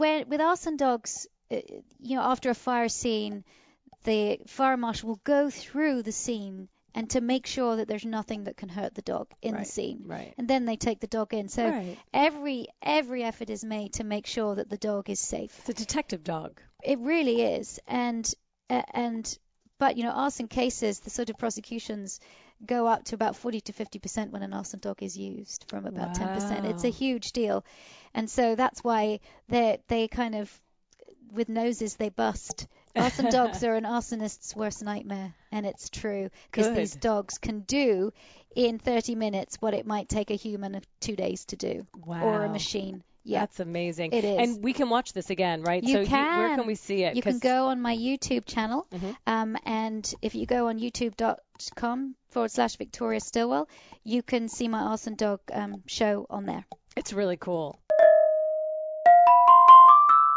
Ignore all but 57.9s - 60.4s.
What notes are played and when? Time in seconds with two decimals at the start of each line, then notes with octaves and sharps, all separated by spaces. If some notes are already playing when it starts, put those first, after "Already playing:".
Already playing: D5 D#5
57.99 E5
58.03 D#5
59.06 F5
59.27 B5
59.48 C6
59.68 C6
59.88 D6
60.09 E6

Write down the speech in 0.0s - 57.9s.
When with arson dogs, uh, you know, after a fire scene, the fire marshal will go through the scene and to make sure that there's nothing that can hurt the dog in the scene. right. And then they take the dog in. So Right. every every effort is made to make sure that the dog is safe. It's a detective dog. It really is, and uh, and but you know, arson cases, the sort of prosecutions go up to about 40 to 50 percent when an arson dog is used, from about 10 percent. It's a huge deal, and so that's why they they kind of with noses they bust. Arson dogs are an arsonist's worst nightmare, and it's true because these dogs can do in 30 minutes what it might take a human two days to do, or a machine. Yeah. That's amazing. It is. And we can watch this again, right? You so can. where can we see it? You can go on my YouTube channel, Mhm. um, and if you go on youtube.com forward slash Victoria Stillwell, you can see my Arson Dog um, show on there. It's really cool.